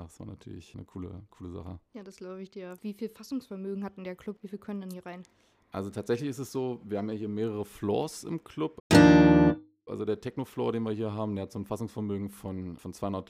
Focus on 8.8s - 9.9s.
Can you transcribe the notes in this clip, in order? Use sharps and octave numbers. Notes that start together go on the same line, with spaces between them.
D#2 F3 D4